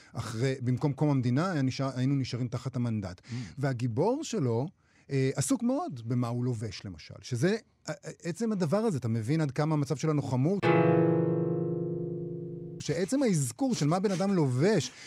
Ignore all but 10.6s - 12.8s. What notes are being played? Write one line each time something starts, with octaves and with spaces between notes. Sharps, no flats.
A#2 C#3 E3 F3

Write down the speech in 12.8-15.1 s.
שעצם האזכור של מה בן אדם לובש,